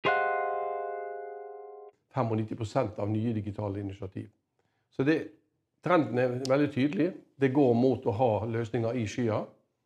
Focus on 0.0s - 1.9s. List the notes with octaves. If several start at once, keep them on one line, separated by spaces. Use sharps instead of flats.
G4 G#4 C5 D#5 F5 F#5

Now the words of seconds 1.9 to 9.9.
95% av nye digitale initiativ. Så det, trenden er veldig tydelig. Det går mot å ha løsninger i skya.